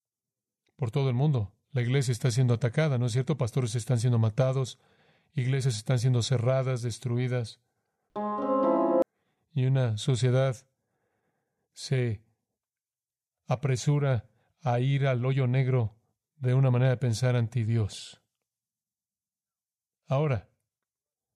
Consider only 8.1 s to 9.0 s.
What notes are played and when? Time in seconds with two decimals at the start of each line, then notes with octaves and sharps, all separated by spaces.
8.16 G#3
8.38 C4 C#4
8.63 F3 E4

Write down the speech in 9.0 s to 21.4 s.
y una sociedad se apresura a ir al hoyo negro de una manera de pensar anti Dios. Ahora,